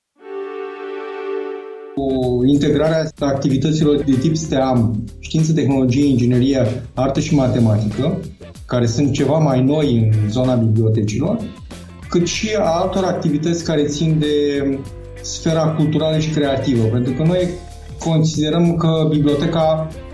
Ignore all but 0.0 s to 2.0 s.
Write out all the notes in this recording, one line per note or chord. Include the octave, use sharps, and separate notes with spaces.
D4 F#4 G4 A4